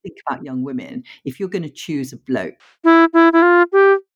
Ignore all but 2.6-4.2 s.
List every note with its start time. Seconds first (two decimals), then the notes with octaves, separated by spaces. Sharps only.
2.84 E4
3.14 E4
3.33 E4
3.42 F4
3.72 G4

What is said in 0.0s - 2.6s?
think about young women, if you're going to choose a bloke